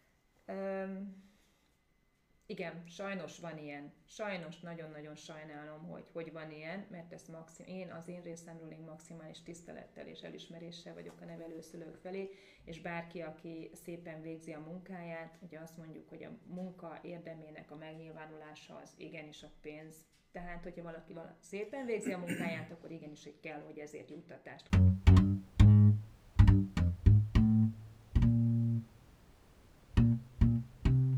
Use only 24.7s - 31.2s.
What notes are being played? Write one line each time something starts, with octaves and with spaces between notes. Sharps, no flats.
F#2
F#2
G2
G#2
G#2
G2
F2
G#2
A2
B2
A#2
A#2
A#2
C3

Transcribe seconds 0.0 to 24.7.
Um, igen, sajnos van ilyen. Sajnos nagyon-nagyon sajnálom, hogy, hogy van ilyen, mert ezt maxim, én az én részemről én maximális tisztelettel és elismeréssel vagyok a nevelőszülők felé, és bárki, aki szépen végzi a munkáját, ugye azt mondjuk, hogy a munka érdemének a megnyilvánulása az igenis a pénz. Tehát, hogyha valaki vala, szépen végzi a munkáját, akkor igenis, hogy kell, hogy ezért juttatást